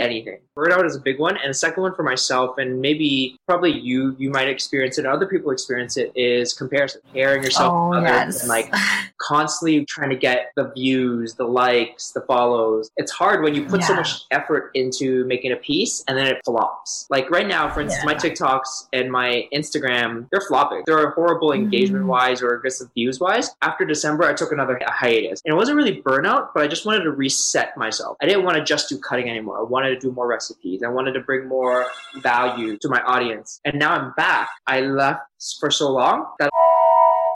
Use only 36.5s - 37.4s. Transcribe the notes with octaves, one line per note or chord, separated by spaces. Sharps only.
E5 F#5 A#5 B5